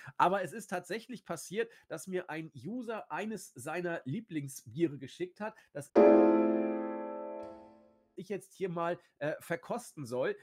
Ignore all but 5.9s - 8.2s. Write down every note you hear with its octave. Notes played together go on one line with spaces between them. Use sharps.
A3 C4 E4 F4 G#4 D5